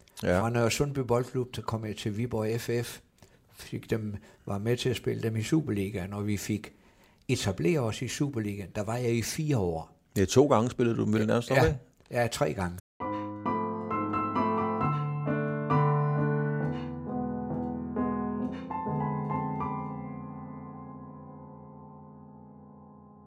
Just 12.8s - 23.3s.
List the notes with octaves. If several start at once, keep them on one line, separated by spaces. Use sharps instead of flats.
G#2 B5 D6
F3 A3 B5 D6
G#2 C6 E6
C6 E6
F3 A3 B5 D6
B5 D6
D3 C6 E6
A3 D4
D3 B5 D6
A3 D4
E2
B2 G#3 B3
E2
B2 G#3 B3
F2
A5 C6
D3 G#3 B3
G#5 B5
F2 A5 C6
B5 D6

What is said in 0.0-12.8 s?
Ja. Fra Nørre Sundby Boldklub, så kom jeg til Viborg FF, fik dem, var med til at spille dem i Superligaen, og vi fik etableret os i Superligaen. Der var jeg i fire år. Ja, to gange spillede du dem vel nærmest Ja, ja, tre gange.